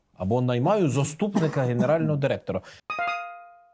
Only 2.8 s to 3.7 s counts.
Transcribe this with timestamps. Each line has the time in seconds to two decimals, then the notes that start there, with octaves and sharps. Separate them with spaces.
2.90 D#6
2.99 F5
3.08 D#6